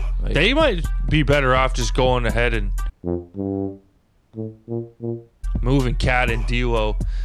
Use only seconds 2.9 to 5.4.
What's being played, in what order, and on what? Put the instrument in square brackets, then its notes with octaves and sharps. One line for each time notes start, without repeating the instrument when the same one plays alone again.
[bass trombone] F2
G2
A2
A#2
A#2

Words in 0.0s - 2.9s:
Like, They might be better off just going ahead and